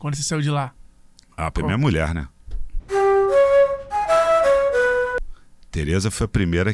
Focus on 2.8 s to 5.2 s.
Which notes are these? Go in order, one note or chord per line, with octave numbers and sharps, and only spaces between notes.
G4
C#5
G#5
E5
C#5
B4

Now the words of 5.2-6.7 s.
Tereza foi a primeira